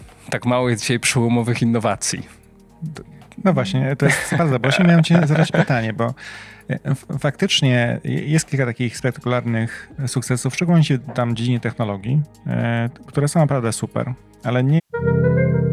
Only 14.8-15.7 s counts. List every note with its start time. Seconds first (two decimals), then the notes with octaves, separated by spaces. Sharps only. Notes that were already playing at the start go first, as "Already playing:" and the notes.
14.91 F2 C3 E3 G3 A#4
15.06 A#4
15.22 B4
15.36 C5
15.52 A#4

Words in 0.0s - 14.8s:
tak mało jest dzisiaj przełomowych innowacji. No właśnie, to jest bardzo, bo się miałem cię zadać pytanie, bo faktycznie jest kilka takich spektakularnych sukcesów, szczególnie tam w dziedzinie technologii, e, które są naprawdę super, ale nie